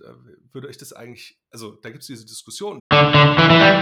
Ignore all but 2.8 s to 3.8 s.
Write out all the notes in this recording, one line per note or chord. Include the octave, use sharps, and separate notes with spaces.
D3
D3
E3
E3
G3